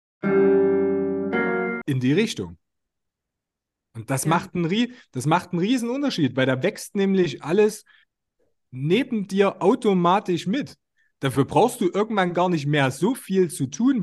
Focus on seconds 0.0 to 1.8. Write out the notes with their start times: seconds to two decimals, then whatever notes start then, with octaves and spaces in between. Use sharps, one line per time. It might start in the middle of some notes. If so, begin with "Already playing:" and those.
0.23 F#2 E3 G3
1.33 F#3 A#3